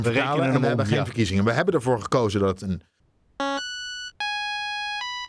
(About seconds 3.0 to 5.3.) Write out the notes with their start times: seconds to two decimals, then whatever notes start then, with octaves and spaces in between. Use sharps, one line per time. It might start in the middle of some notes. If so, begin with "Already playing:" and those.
3.40 C#4
3.58 F#6
4.20 G#5
5.01 B5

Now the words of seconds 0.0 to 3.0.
We vertalen. rekenen En we om, hebben geen ja. verkiezingen. We hebben ervoor gekozen dat het een